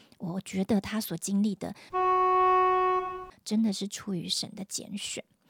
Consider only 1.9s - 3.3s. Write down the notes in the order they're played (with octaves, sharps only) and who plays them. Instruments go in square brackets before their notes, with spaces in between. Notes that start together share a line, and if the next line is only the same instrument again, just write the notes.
[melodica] F#4